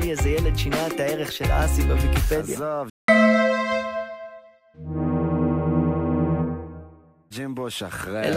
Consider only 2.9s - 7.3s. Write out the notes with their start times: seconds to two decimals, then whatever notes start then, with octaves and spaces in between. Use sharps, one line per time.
3.08 A3 C5 E5 B6
4.76 E2 D#3